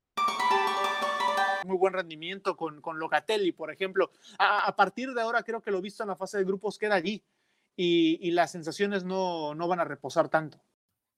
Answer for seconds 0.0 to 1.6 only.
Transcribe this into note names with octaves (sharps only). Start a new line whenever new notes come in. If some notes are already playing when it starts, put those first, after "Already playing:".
D6
C#6
B5
G4 A5
C#6
D5
D6
D5 C#6
B5
D5
G5